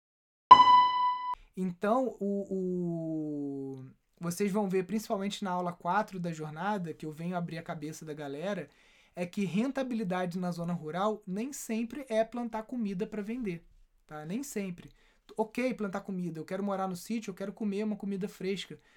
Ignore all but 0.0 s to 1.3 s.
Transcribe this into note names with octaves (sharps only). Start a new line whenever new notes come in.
B5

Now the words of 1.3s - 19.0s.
Então o, o vocês vão ver principalmente na aula 4 da jornada, que eu venho abrir a cabeça da galera, é que rentabilidade na zona rural nem sempre é plantar comida para vender, tá? Nem sempre. Ok, plantar comida, eu quero morar no sítio, eu quero comer uma comida fresca,